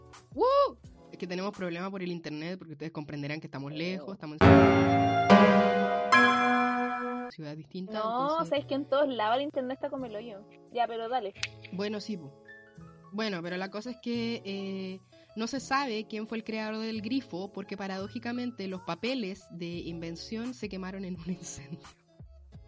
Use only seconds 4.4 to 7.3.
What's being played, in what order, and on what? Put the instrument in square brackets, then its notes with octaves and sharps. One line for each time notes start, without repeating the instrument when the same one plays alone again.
[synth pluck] F#2 A2 E3 [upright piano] C#4 G4 [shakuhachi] F5
[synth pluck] G3 G#3 [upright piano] B4 D#5
[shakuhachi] B3 [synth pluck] C6 [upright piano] E6 G#6 D7